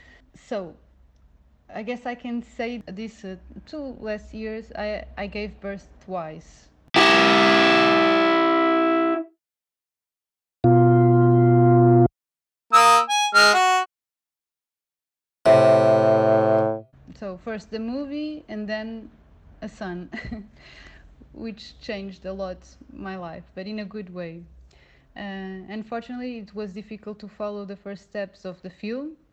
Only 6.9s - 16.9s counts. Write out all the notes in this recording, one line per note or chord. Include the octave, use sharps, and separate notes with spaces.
E4 G4
B2 F4
A#3 D#6 E6
G#5
G#3 F6
F#4
A2 C3